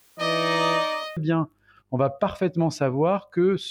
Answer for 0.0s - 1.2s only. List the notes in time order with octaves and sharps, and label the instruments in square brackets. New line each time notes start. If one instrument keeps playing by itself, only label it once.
[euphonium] E3 [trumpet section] D#4 D5 [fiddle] D#5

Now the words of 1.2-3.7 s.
bien on va parfaitement savoir que